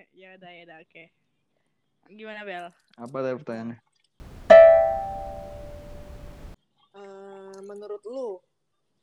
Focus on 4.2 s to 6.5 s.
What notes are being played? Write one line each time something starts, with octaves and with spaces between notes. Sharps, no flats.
D5 E5 G5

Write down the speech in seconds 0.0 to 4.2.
Ya udah, ya udah, oke. Gimana Bel? Apa tadi pertanyaannya?